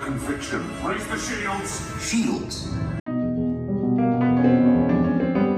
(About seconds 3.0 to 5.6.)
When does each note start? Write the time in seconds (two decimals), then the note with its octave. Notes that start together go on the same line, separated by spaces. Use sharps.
3.06 B2 D#4
3.22 E2
3.37 E2
3.53 B2
3.68 G3
3.83 B2
3.98 B2 A#3
4.14 B2
4.21 B3
4.28 E2
4.37 C#4
4.44 B2 C4
4.59 B2
4.66 C#4
4.74 E2
4.81 C#4
4.89 F2 D4
5.04 F2 C#4
5.20 F2 C4
5.35 G3 B3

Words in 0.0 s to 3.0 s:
conviction. Raise the shields! Shields?